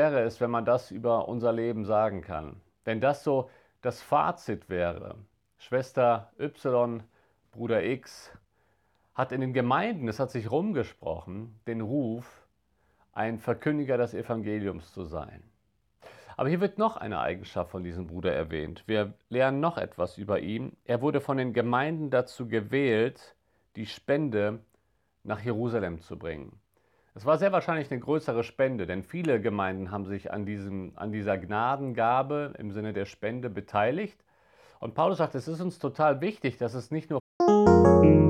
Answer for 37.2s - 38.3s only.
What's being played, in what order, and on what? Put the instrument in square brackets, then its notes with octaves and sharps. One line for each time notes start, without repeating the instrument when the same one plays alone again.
[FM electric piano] F4
G#3 G#4
F2 F4 A#4
F2 G#4 C#5
D#3